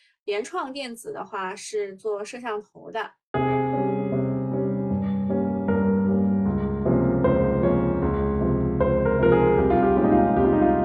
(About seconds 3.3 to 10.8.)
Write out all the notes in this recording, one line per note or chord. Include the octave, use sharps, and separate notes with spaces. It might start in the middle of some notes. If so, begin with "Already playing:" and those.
C3 G#4
G3 C#4
C3
G3 C#4
G2
G3 A#3 C#4
G2 A#4
G3 A#3 C#4
C#2
C3 F3 A#3 C#4
C#2 C5
C3 F3 A#3 C#4 C#5
C#2
C3 F3
C#2 C5
A#4
C3 F3 A#4
G#4
C2 G4
F4
G4
A#2 G#3 C#4 F4
D#4
F4
C2 G4
F4
D#4
F4